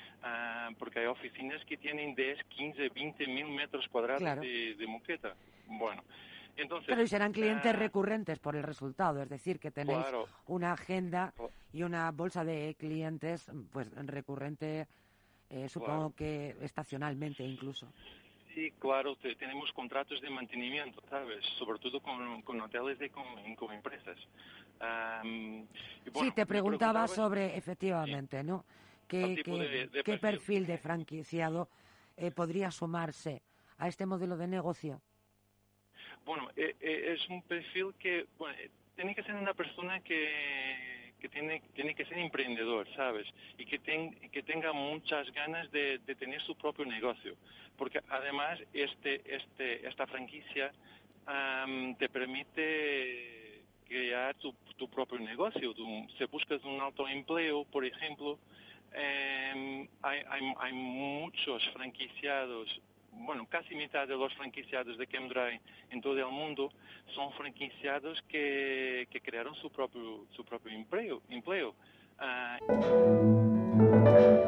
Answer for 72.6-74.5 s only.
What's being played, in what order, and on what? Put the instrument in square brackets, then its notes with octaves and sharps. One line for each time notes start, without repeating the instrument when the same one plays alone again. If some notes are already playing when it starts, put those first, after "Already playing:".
Already playing: [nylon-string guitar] A4
[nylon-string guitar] A3 [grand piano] B4
[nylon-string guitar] F#3
A2
A2
A3
F#3
A2
[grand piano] A4
[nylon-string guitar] A2 [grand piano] B4
[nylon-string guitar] F#4 [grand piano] D5
[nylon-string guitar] A3